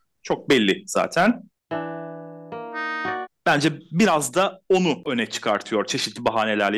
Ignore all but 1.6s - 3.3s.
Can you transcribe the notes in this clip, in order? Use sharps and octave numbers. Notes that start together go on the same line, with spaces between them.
E3 D4
A#3
D#4
F#4 D5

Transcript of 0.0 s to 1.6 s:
çok belli zaten.